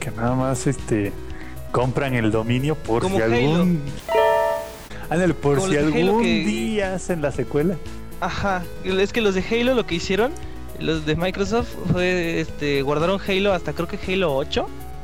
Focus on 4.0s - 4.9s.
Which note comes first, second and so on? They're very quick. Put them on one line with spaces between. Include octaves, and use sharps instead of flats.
E5 A#5 A4 D5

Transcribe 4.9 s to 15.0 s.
ándale, por Como si algún que- día hacen la secuela. Ajá, es que los de Halo lo que hicieron, los de Microsoft, fue este guardaron Halo hasta creo que Halo 8,